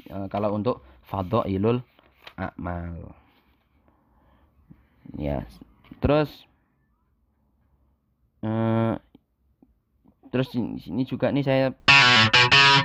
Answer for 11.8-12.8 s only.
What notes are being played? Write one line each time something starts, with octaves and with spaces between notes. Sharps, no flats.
C#3
B2
A2
B2
C#3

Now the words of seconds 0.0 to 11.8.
e, kalau untuk fadhailul amal. Ya. Terus e, terus ini juga nih saya